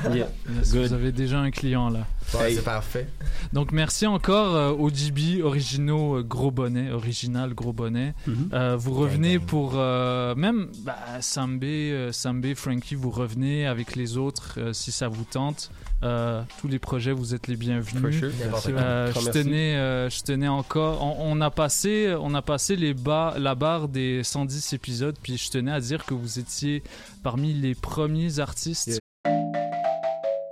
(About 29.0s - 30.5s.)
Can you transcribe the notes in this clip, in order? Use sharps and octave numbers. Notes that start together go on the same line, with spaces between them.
E3 A3 D4 D5 F5
D5 F5
F5
E5 G5
E5 G5
C#5 E5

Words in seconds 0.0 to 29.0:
Yeah. Vous avez déjà un client là. Ouais, c'est parfait. Donc merci encore euh, OGB, originaux euh, gros bonnet, original gros bonnet. Mhm. Euh, vous revenez pour euh, même bah, Sambé, euh, Sambé, Frankie, vous revenez avec les autres euh, si ça vous tente. Euh, tous les projets, vous êtes les bienvenus. Euh, je tenais, euh, je tenais encore. On, on a passé, on a passé les bas, la barre des 110 épisodes, puis je tenais à dire que vous étiez parmi les premiers artistes Yes.